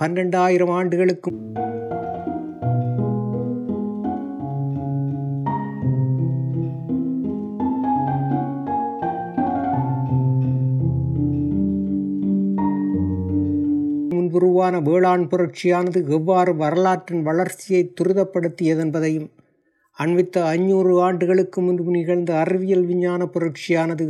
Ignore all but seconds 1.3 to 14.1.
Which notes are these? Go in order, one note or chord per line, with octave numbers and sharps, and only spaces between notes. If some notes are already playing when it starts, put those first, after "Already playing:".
Already playing: A2
A#3 F#5
F3 F5
F#5
F5
D#4
B2 F5
G#3
B3
G#3
C#4 F#5
C#3
C#3
C#3
G#3 A#5
C3
E3
E3
C4
G#3
C4 A5
G#5
C#3
G5
C#4 F#5
A#3 G#5
F3 G5
C#4 G5
F#5
F5
F#5
C3 A5
C3
C3
E2
D3
G3
D3
G3
D3 A#5
F#2
D3
D3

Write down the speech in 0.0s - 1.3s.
பன்னெண்டாயிரம் ஆண்டுகளுக்கு